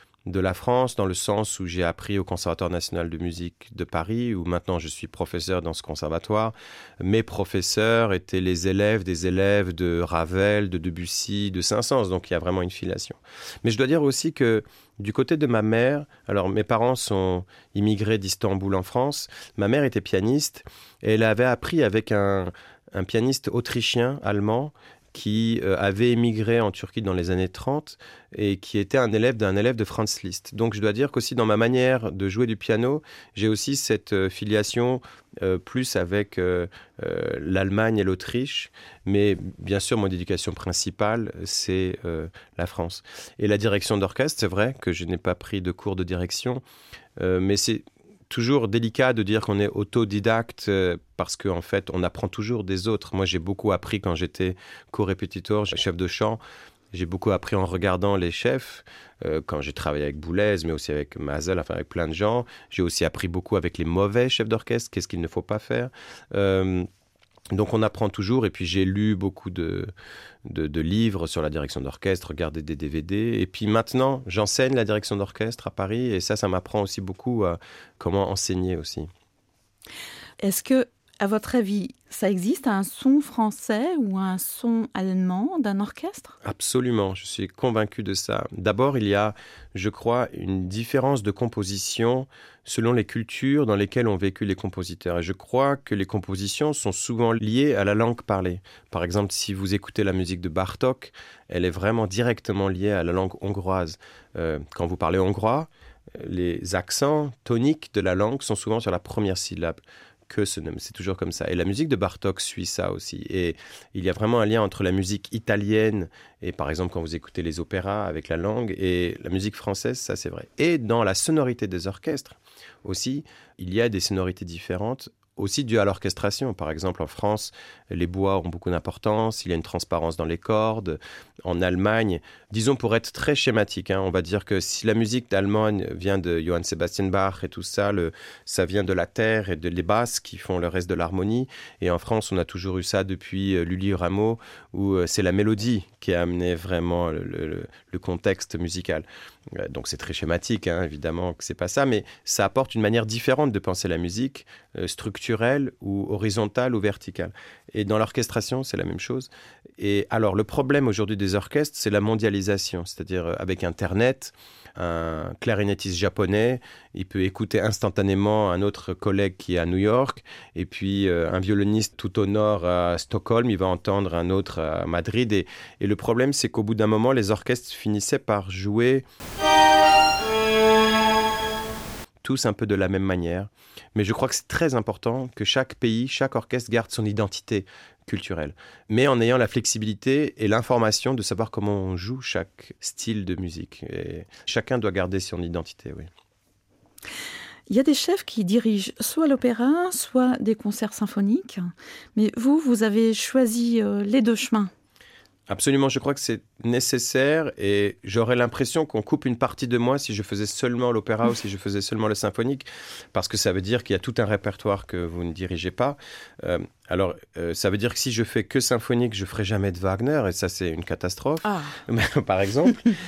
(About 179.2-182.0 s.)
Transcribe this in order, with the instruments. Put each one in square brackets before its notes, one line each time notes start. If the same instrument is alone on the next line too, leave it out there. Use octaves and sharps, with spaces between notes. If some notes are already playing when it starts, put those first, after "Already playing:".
[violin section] D#4 G4 D#5 A#5 G6
F6
A3 G#6